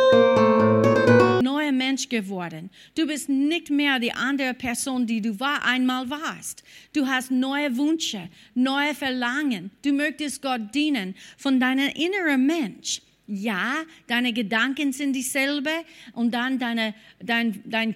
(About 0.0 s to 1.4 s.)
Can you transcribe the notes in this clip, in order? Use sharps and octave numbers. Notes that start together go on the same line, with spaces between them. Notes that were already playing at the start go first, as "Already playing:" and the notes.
Already playing: C5
A#3
A3
A2
A#2 C#5
C5
A#2 B4
F#4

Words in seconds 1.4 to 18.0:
neuer Mensch geworden. Du bist nicht mehr die andere Person, die du war, einmal warst. Du hast neue Wünsche, neue Verlangen. Du möchtest Gott dienen von deinem inneren Mensch. Ja, deine Gedanken sind dieselbe und dann deine, dein, dein